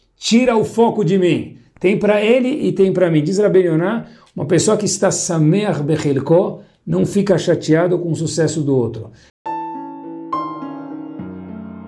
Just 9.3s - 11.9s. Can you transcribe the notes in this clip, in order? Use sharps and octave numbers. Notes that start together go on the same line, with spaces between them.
E3 A5
C#4
E3
D#3 C6
C#4
D#3
F#2
A3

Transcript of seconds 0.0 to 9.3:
tira o foco de mim. Tem para ele e tem para mim. Diz Rabbi uma pessoa que está samer bechelko não fica chateado com o sucesso do outro.